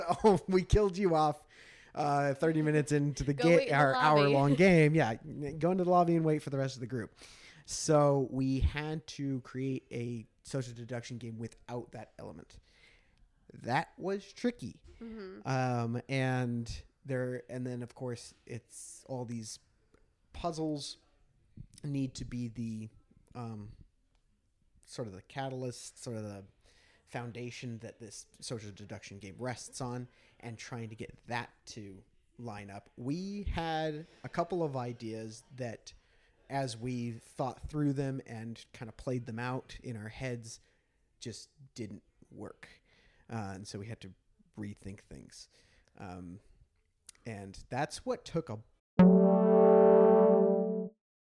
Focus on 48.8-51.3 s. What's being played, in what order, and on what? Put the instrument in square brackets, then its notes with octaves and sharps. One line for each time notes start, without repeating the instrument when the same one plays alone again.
[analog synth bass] F#3 [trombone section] G3 A3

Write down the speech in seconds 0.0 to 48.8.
To, oh, we killed you off. Uh, 30 minutes into the Go game, the our hour long game. Yeah, go into the lobby and wait for the rest of the group. So we had to create a social deduction game without that element. That was tricky. Um, and there, and then of course it's all these puzzles need to be the um, sort of the catalyst, sort of the foundation that this social deduction game rests on, and trying to get that to line up. We had a couple of ideas that, as we thought through them and kind of played them out in our heads, just didn't work. Uh, and so we had to rethink things. Um, and that's what took a,